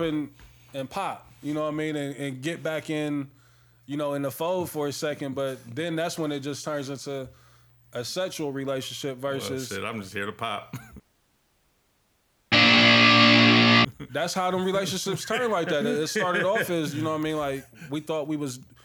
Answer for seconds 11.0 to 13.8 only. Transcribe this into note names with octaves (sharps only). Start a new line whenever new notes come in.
A#2 D4